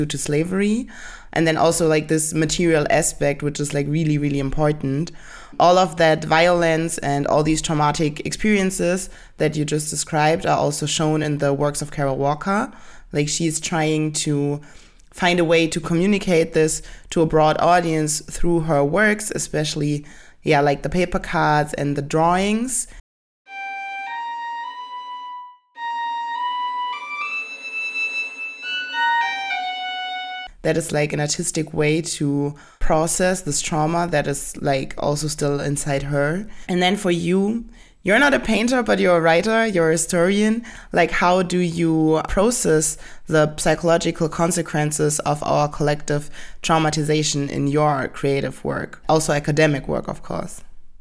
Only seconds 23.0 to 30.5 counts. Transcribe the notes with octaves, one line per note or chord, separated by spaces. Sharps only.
G5
A#5
B5
A#5
B5
D6
E6
F#6
A#5
G5
F#5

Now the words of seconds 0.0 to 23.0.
to slavery. And then also like this material aspect, which is like really, really important all of that violence and all these traumatic experiences that you just described are also shown in the works of Kara Walker. Like she's trying to find a way to communicate this to a broad audience through her works, especially, yeah, like the paper cards and the drawings.